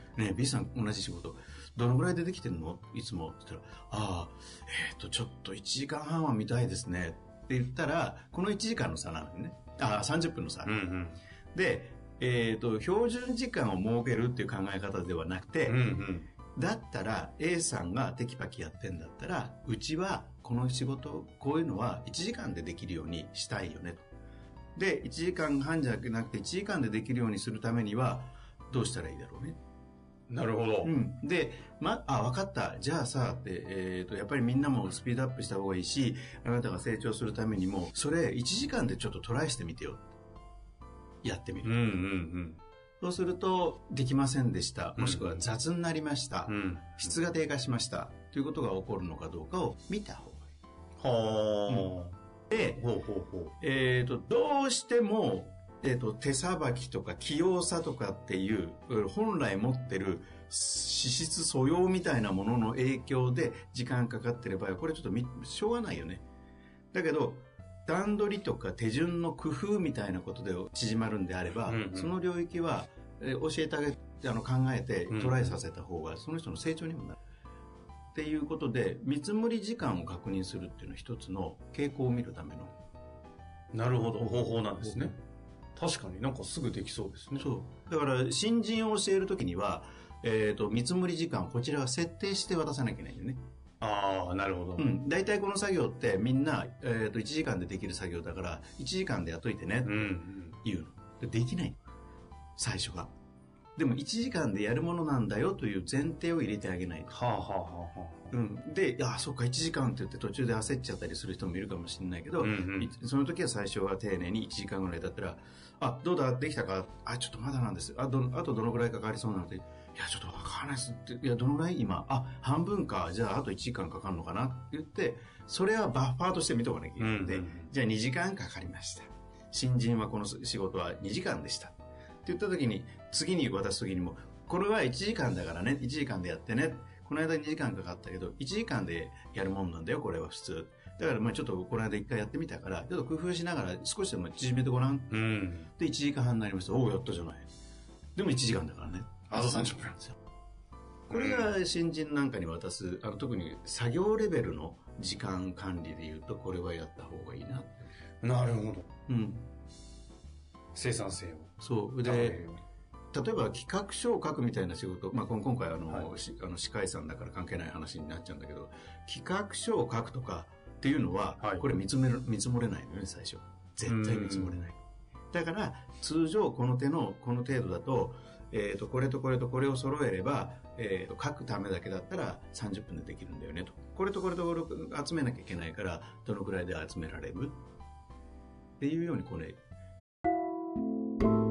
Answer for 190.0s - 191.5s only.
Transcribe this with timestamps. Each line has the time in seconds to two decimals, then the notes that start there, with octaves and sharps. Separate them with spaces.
190.24 E4 F#4 F5
190.76 A3 C4
191.20 A2 A#3 F#4 G4 A4 E5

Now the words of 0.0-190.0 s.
ん。ね B さん同じ仕事。どのぐらいでできてるの？いつも。って言ったら、ああ、えっ、と、ちょっと1時間半は見たいですね。って言ったら、この1時間の差なのよね。ああ、30分の差。う。うんうん。で、えっ、と、標準時間を設けるっていう考え方ではなくて、うんうん。だったら A さんがテキパキやってんだったらうちはこの仕事こういうのは1時間でできるようにしたいよねと で1時間半じゃなくて1時間でできるようにするためには どうしたらいいだろうねなるほど。うん、で、ま、あ、分かった。じゃあさ、って、えっ、と、やっぱりみんなもスピードアップした方がいいし、あなたが成長するためにも、それ1時間でちょっとトライしてみてよ。やってみる。うんうんうん。そうすると、できませんでした。もしくは雑になりました。うん。質が低下しました。ということが起こるのかどうかを見た方がはあ。いい。で、ほうほうほえっ、と、どうしても、えっ、と、手さばきとか器用さとかっていう、本来持ってる資質素養みたいなものの影響で時間かかってる場合は、これちょっとみしょうがないよね。だけど、段取りとか手順の工夫みたいなことで縮まるんであれば、うんうんその領域は、えー教えてあげて、あの、考えてうんトライさせた方が、その人の成長にもなる。っていうことで、見積もり時間を確認するっていうのは一つの傾向を見るためのう。なるほど、方法なんですね。確かになんかすぐできそうですね。そう。だから、新人を教えるときには、えっ、と、見積もり時間をこちらは設定して渡さなきゃいけないんだよね。ああ、なるほど。うん。大体この作業ってみんな、えっ、と、1時間でできる作業だから、1時間でやっといてね、うん。うん。言うの。でできない。最初が。でも1時間でやるものなんだよという前提を入れてあげないと。はあはあはあはうん。で、いや、そっか、1時間って言って途中で焦っちゃったりする人もいるかもしれないけど、うんうんいその時は最初は丁寧に1時間ぐらいだったら、あ、どうだ、できたか？あ、ちょっとまだなんです。あ、ど、あとどのぐらいかかりそうなの？で、い や、ちょっとわかんないですって、いや、どのぐらい今、あ、半分か、じゃああと1時間かかるのかなって言って、それはバッファーとして見とかなきゃいけないので、うんうんうんじゃあ2時間かかりました。新人はこの仕事は2時間でした。って言った時に、次に渡す時にも、これは1時間だからね、1時間でやってね。この間2時間かかったけど、1時間でやるもんなんだよ、これは普通。だからまあちょっとこの間1回やってみたから、ちょっと工夫しながら少しでも縮めてごらん。あ。うん。で、1時間半になりました。おお、やったじゃない。でも1時間だからね。あと30分。これが新人なんかに渡す、あの特に作業レベルの時間管理で言うと、これはやった方がいいな。なるほど。うん。生産性をそう。で。例えば企画書を書くみたいな仕事、まあ、今回あの、はいしあの司会さんだから関係ない話になっちゃうんだけど企画書を書くとかっていうのは、はいこれ見つめる見積もれないのよね最初絶対見積もれないだから通常この手のこの程度だと,、えー、とこれとこれとこれを揃えれば、えー、と書くためだけだったら30分でできるんだよねとこれとこれとこれを集めなきゃいけないからどのくらいで集められる？っていうようにこれ